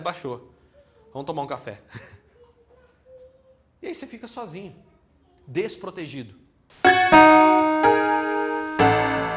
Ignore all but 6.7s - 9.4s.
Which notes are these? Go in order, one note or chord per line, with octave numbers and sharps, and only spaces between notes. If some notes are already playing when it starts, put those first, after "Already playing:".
F#4 G#6 A6
D#4
G#4 A#4
A1 A4 F#5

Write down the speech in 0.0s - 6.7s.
Baixou. Vamos tomar um café. e aí você fica sozinho, desprotegido,